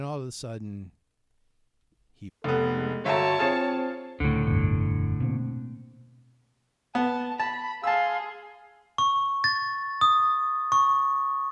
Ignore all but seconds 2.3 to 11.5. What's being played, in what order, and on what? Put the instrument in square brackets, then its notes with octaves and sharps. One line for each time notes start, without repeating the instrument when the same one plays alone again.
[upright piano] F1 B3 [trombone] A4
[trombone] G#3
[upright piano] G1 E5 A#5 [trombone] F#4 [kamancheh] C#5 A5
[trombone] C4 [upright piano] F4 G#4 A6
[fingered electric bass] C#2 [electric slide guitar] A2 D3
[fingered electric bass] F1 G2 B2
B2 A#3 C4
[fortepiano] B3 [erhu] A5
[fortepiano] A5 [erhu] B5
[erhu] G#4 [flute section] F5 C6 [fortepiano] A5 E6
[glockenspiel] C#6
A6
D#6
C#6